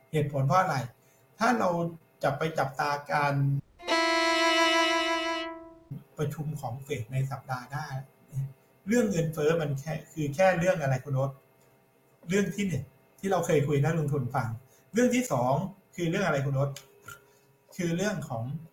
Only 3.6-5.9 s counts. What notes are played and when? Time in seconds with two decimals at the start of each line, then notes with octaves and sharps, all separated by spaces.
3.84 E4 F4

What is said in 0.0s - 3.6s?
เหตุผลเพราะอะไรถ้าเราจะไปจับตาการ